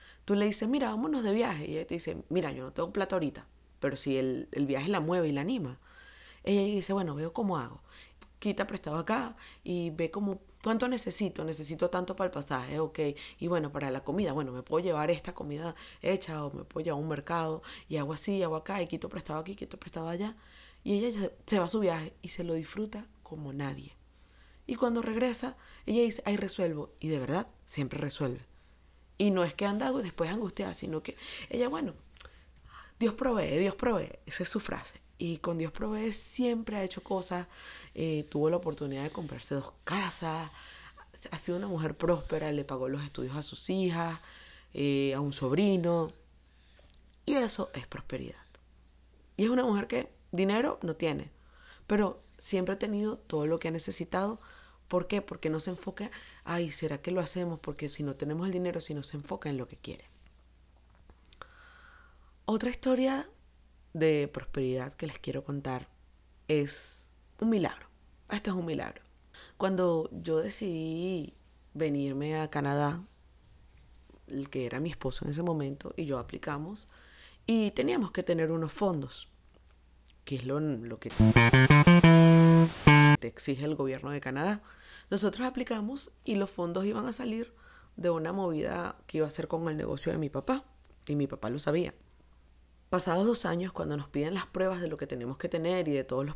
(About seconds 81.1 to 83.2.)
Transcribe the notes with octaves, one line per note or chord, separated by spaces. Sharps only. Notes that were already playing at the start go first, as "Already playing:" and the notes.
A2
A#2
C3
D3
F3
E3
D3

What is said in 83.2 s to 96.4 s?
te exige el gobierno de Canadá. Nosotros aplicamos y los fondos iban a salir de una movida que iba a ser con el negocio de mi papá, y mi papá lo sabía. Pasados dos años, cuando nos piden las pruebas de lo que tenemos que tener y de todos los